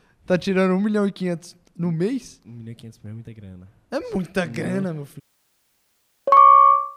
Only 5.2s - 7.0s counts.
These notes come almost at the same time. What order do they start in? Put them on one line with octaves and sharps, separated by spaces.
C#5 C#6 D6